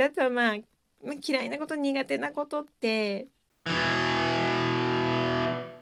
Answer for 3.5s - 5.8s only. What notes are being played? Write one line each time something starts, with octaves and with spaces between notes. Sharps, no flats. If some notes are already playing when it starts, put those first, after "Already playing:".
B2 E3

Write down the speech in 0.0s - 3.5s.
あとはまあ、まあ、嫌いなこと苦手なことって